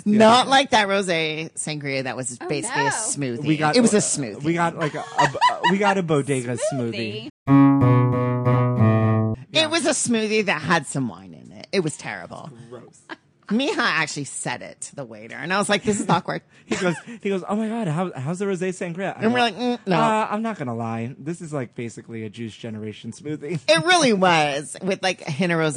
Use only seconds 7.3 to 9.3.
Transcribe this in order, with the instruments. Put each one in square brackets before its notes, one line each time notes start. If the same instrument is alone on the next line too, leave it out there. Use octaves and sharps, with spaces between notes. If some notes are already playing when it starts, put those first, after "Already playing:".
[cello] C#3
B2
B2
B2
A2